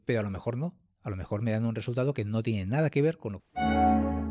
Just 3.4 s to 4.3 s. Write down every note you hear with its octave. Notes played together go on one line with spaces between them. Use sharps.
D#2 D#3 A3 C#4 F#5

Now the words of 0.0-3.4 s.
pero a lo mejor no. A lo mejor me dan un resultado que no tiene nada que ver con lo